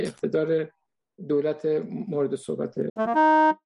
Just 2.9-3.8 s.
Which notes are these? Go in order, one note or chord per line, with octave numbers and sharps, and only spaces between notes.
A3
A#3
D#4